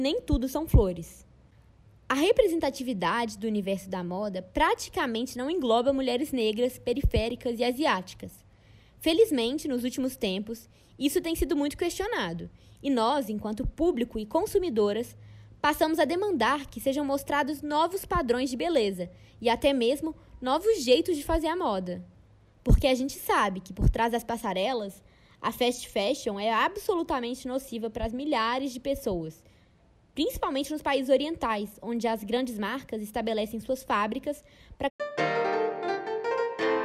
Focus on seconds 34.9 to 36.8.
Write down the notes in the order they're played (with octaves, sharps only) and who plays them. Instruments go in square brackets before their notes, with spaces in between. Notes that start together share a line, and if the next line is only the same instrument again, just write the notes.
[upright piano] D5
[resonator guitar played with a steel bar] D#3 G3 A#3 D#4 [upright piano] C5
[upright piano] A#4
G4
A4
F4
G4
A4
A#4
C5
A#4
[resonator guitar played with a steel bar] A2 A3 C4 [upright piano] A4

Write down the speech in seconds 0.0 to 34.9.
nem tudo são flores. A representatividade do universo da moda praticamente não engloba mulheres negras, periféricas e asiáticas. Felizmente, nos últimos tempos, isso tem sido muito questionado, e nós, enquanto público e consumidoras, passamos a demandar que sejam mostrados novos padrões de beleza e até mesmo novos jeitos de fazer a moda. Porque a gente sabe que por trás das passarelas, a fast fashion é absolutamente nociva para as milhares de pessoas, principalmente nos países orientais, onde as grandes marcas estabelecem suas fábricas para